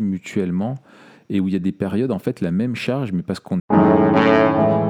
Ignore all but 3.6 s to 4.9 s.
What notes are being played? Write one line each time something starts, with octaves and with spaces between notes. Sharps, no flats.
F#2 A2 D#3 G#3
A2 D#3 A3 C#4
A2 E3 G#3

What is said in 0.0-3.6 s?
mutuellement, et où il y a des périodes, en fait, la même charge, mais parce qu'on